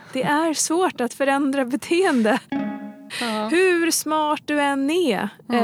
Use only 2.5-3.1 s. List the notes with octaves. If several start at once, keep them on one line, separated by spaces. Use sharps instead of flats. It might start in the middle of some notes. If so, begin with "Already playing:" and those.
G#3 A3 C#4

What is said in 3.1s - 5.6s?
Ja. Hur smart du än är, Mm.